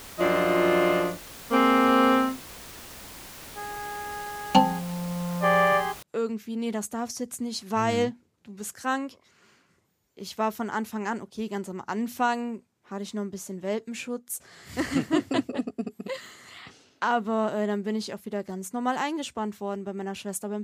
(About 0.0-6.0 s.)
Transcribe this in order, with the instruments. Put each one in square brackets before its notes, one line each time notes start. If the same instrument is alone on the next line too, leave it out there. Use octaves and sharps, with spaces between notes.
[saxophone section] F#2 F3 D4 F4 D#5
G#3 A#3 C4
[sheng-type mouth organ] G#4
[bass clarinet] F3 [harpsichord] C4 A5
[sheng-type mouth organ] G4 G#4 C6 [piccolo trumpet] D5